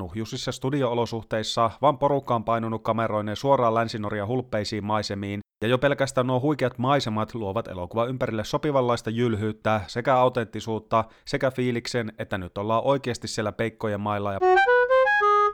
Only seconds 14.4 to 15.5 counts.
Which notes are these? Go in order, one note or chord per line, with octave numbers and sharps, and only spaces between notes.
F#4
G5
B4
C5
G#5
G#4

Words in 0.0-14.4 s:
nuhjusissa studioolosuhteissa, vaan porukka on painunut kameroineen suoraan Länsi-Norjan hulppeisiin maisemiin, ja jo pelkästään nuo huikeat maisemat luovat elokuvan ympärille sopivanlaista jylhyyttä sekä autenttisuutta sekä fiiliksen, että nyt ollaan oikeasti siellä peikkojen mailla ja